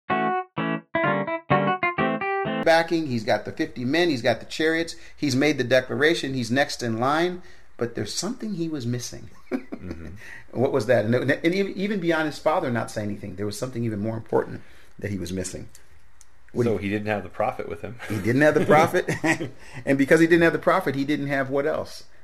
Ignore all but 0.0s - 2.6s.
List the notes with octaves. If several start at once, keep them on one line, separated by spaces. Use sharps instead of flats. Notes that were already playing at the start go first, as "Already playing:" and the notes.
E3 A3 C#4 F#4
E3 A3 C#4
E4
D3 G3 A#3 C#4 F4
E4
D3 G3 A#3 C#4 F#4
F#4
F4
E3 A3 C4 G4
G4
E3 A3 C4